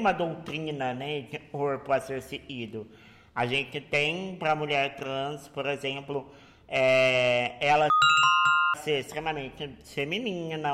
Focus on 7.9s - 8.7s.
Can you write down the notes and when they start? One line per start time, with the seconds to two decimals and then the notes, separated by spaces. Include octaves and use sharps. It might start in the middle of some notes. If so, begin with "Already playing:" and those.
Already playing: D#6
8.02 F6 F7
8.10 E7
8.17 F7
8.23 C6
8.45 F6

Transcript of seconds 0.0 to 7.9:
uma doutrina né, de corpo a ser seguido. A gente tem para a mulher trans, por exemplo, é, ela